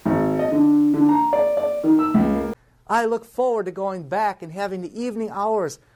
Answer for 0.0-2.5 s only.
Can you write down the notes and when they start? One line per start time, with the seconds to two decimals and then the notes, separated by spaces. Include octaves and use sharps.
0.05 G#1
0.39 D#5
0.52 D3
0.94 D3
1.09 A#5
1.33 D5
1.57 D5
1.83 D#3
1.99 E6
2.14 C#2
2.35 A#3